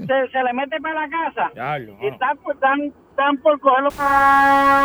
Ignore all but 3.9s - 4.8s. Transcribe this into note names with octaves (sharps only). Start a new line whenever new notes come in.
C#4